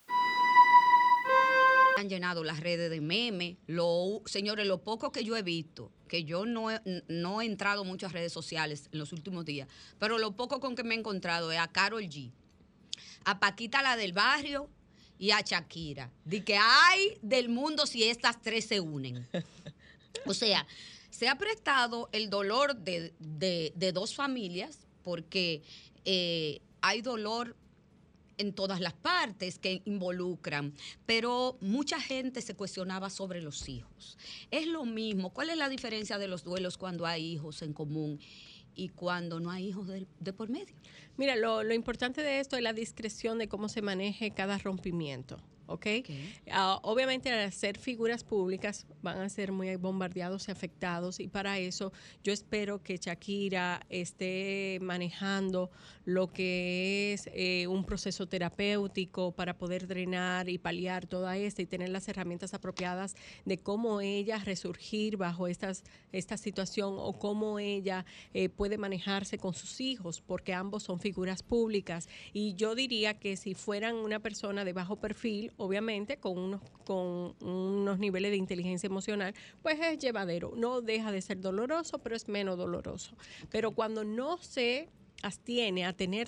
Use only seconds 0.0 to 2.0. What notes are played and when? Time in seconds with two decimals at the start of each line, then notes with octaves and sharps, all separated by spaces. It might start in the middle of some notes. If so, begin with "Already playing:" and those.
0.11 B5
1.27 C5